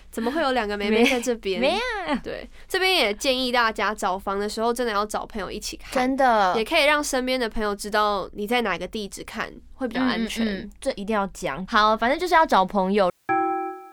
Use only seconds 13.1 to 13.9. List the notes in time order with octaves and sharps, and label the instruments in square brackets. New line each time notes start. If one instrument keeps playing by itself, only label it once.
[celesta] E4 F#4 G5 E6 G#6 D7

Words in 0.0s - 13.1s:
怎么会有两个妹妹在这边？没啊，对，这边也建议大家找房的时候，真的要找。找朋友一起看，真的也可以让身边的朋友知道你在哪个地址看会比较安全。这一定要讲好，反正就是要找朋友。